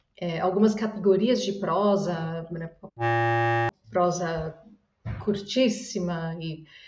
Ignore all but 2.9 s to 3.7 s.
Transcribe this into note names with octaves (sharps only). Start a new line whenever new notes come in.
A#2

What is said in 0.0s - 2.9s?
é, algumas categorias de prosa, né,